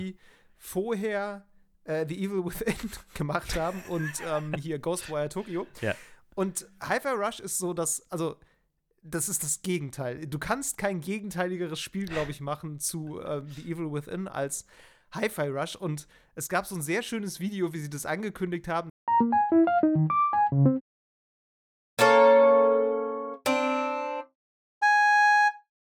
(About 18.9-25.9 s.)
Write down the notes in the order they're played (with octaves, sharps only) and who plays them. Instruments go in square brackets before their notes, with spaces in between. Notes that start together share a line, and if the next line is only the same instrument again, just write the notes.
[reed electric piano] A#5
A#3
G#5
E4
F5
D#4
D#3
D6
G#5
C#3
C4
[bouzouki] A#3 C#4 A4 C#5
C4 D4
[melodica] G#5